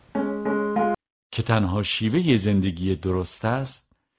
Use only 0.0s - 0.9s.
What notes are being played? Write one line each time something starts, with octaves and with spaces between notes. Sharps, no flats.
G#3 C#4
G#3 C#4
G#3 F4